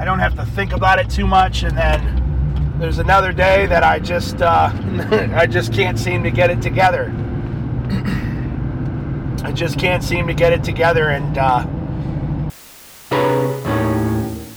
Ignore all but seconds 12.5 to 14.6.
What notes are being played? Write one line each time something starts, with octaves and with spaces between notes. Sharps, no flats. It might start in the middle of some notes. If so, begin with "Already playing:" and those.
C3 D4 G#4 B4 C#5 A#5
D#2 A2 D#3 C#4